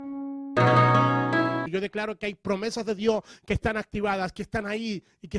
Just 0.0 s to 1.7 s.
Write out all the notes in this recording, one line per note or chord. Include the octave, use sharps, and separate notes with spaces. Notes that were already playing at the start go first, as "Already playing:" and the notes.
Already playing: C#4
B2 F#3 D#4
C#4
D#4
C#4
E4